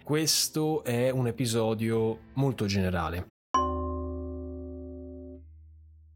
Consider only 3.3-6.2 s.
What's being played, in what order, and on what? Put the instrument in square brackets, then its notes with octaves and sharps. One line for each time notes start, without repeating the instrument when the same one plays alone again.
[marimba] D#2 [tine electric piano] C4 F#4 D5 [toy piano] C6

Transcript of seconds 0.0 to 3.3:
Questo è un episodio molto generale.